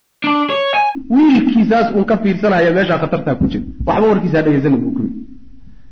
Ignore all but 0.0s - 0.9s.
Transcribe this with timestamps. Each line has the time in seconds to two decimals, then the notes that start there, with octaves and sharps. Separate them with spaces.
0.24 D4 D5
0.50 C#5
0.74 G#5